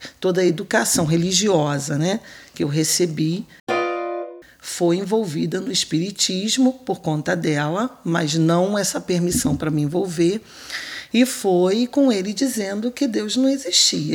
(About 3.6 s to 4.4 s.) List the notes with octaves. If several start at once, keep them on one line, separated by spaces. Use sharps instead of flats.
F4 B4 D5 D#5 F5